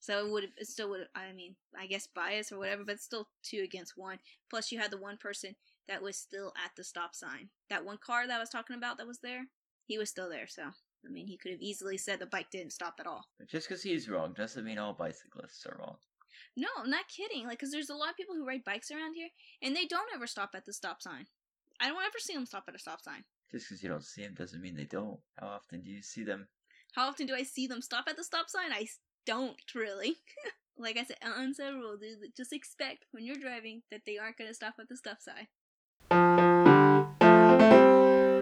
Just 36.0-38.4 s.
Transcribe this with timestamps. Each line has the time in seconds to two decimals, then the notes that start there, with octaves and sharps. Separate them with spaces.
36.11 F3
36.38 F3
36.65 D3 G3
37.21 F3 A3
37.49 C4
37.59 A3
37.71 G3 C4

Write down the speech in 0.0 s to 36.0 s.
So it would it still would I mean I guess bias or whatever, but still two against one. Plus you had the one person that was still at the stop sign. That one car that I was talking about that was there, he was still there. So I mean he could have easily said the bike didn't stop at all. But just because he's wrong doesn't mean all bicyclists are wrong. No, I'm not kidding. Like, cause there's a lot of people who ride bikes around here, and they don't ever stop at the stop sign. I don't ever see them stop at a stop sign. Just because you don't see them doesn't mean they don't. How often do you see them? How often do I see them stop at the stop sign? I don't really. like I said, unsaid rule. Dude. Just expect when you're driving that they aren't going to stop at the stop sign.